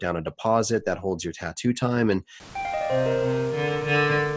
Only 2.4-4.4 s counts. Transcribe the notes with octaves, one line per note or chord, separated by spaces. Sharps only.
G5
F5
D#5
D5
C3 C5
A#4
C3 A#4
D3
D3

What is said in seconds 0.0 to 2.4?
down a deposit that holds your tattoo time, and